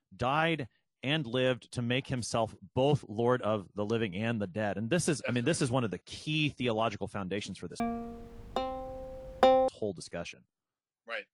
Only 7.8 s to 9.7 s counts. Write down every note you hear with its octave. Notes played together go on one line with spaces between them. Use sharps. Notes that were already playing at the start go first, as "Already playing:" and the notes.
Already playing: A#3
C4
C4